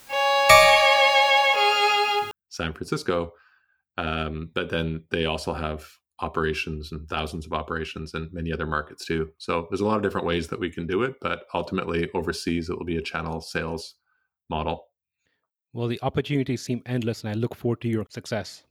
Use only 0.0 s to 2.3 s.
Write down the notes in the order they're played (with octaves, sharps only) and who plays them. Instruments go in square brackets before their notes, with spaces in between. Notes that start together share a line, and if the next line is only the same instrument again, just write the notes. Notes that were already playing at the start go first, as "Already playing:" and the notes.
[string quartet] C#5 G#5
[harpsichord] D#5 C#6 D6
[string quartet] G#4 F6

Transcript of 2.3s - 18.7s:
San Francisco, um, but then they also have operations and thousands of operations and many other markets too. So there's a lot of different ways that we can do it, but ultimately overseas it will be a channel sales model. Well, the opportunities seem endless, and I look forward to your success.